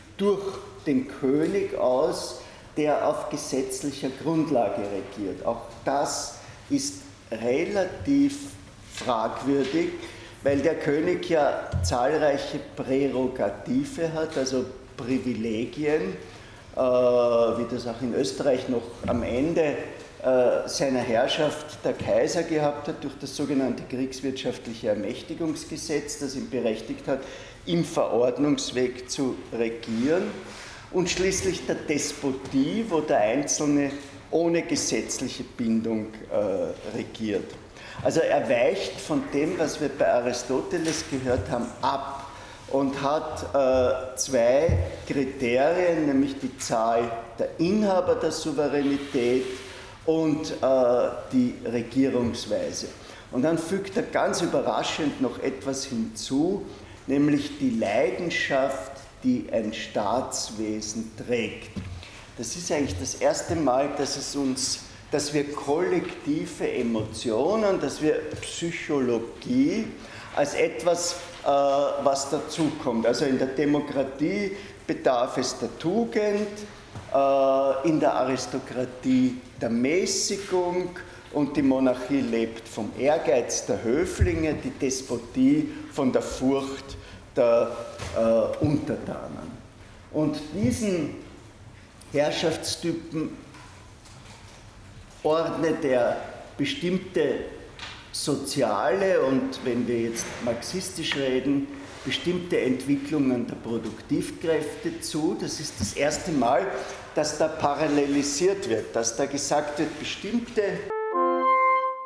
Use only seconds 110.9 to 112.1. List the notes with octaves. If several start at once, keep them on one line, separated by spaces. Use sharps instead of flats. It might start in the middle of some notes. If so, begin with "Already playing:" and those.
Already playing: A4
C4 F4 C5 C6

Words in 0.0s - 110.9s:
durch den König aus, der auf gesetzlicher Grundlage regiert. Auch das ist relativ fragwürdig, weil der König ja zahlreiche Prärogative hat, also Privilegien, äh, wie das auch in Österreich noch am Ende äh, seiner Herrschaft der Kaiser gehabt hat durch das sogenannte kriegswirtschaftliche Ermächtigungsgesetz, das ihn berechtigt hat, im Verordnungsweg zu regieren. Und schließlich der Despotie, wo der Einzelne ohne gesetzliche Bindung äh, regiert. Also er weicht von dem, was wir bei Aristoteles gehört haben, ab und hat äh, zwei Kriterien, nämlich die Zahl der Inhaber der Souveränität und äh, die Regierungsweise. Und dann fügt er ganz überraschend noch etwas hinzu, nämlich die Leidenschaft, die ein Staatswesen trägt. Das ist eigentlich das erste Mal, dass es uns, dass wir kollektive Emotionen, dass wir Psychologie als etwas, äh, was dazukommt. Also in der Demokratie bedarf es der Tugend, äh, in der Aristokratie der Mäßigung und die Monarchie lebt vom Ehrgeiz der Höflinge, die Despotie von der Furcht der äh, Untertanen. Und diesen Herrschaftstypen ordnet er bestimmte soziale und, wenn wir jetzt marxistisch reden, bestimmte Entwicklungen der Produktivkräfte zu. Das ist das erste Mal, dass da parallelisiert wird, dass da gesagt wird, bestimmte